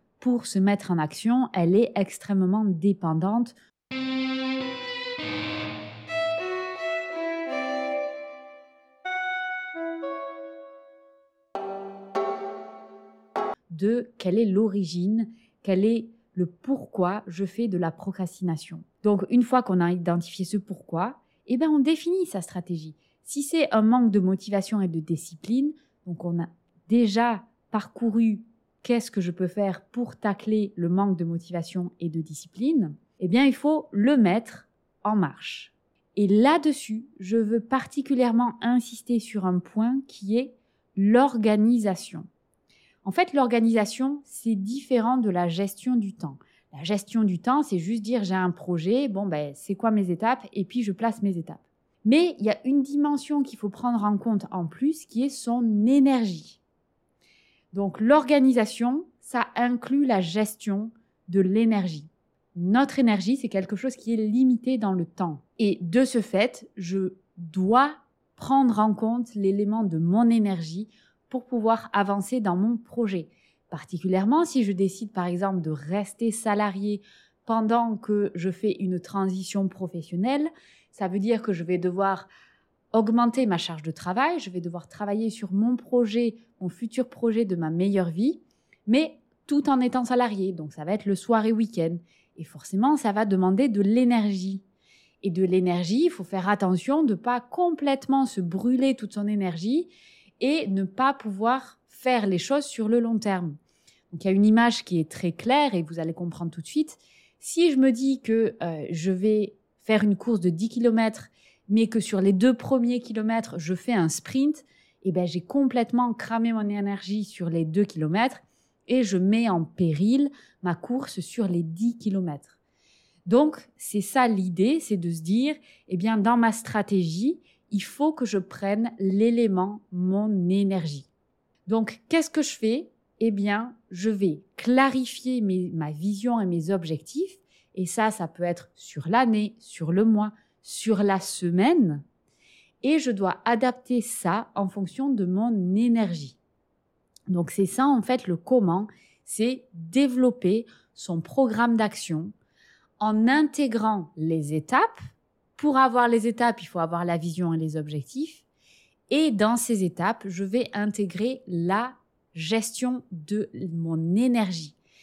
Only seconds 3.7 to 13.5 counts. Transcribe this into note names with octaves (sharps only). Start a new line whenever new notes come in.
C4
B4
A2 D#4
E5
F#4
E5
E4
C4 D5
F#5
E4
C#5
G3
A3 G4 C#5
F#3 A3 G#4